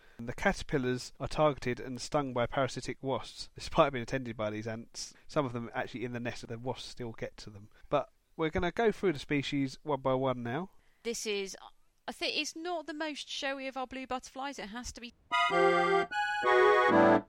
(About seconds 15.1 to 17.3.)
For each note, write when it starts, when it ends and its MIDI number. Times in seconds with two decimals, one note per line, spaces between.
15.32 15.50 77
15.32 15.50 83
15.32 15.50 87
15.51 16.02 53
15.51 16.02 67
15.51 16.02 77
15.51 16.02 91
16.12 16.44 80
16.12 16.44 90
16.44 16.90 66
16.44 16.90 68
16.44 16.90 71
16.44 16.90 75
16.44 16.90 85
16.90 17.16 45
16.90 17.16 55
16.90 17.16 57
16.90 17.16 59
16.90 17.16 62
16.90 17.16 64